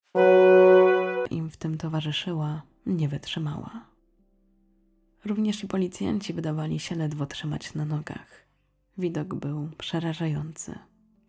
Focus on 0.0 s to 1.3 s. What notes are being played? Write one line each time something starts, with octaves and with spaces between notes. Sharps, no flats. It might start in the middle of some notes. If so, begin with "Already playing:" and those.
F#3 B4